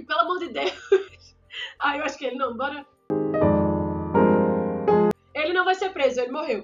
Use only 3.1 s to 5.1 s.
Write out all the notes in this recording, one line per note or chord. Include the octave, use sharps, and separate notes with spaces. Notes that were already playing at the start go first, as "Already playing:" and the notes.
Already playing: D#3 G#3 C4 D#4 G4 G#4
D#5
F2 D#3 G#3 D5
G2 F3 G#3 C4 A#4
F3 G#3 G#4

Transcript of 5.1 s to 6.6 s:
Ele não vai ser preso, ele morreu.